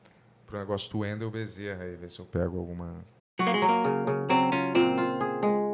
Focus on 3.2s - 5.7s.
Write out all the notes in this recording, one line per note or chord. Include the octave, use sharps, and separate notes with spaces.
F#3 F#4
A#3
G#3
F#3
A#3
C#3
C#3
F#3 C4
C#4 F4
A#2 C4
F4
G#4
G#3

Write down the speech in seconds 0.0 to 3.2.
pro negócio do Wendel Bezerra aí, ver se eu pego alguma.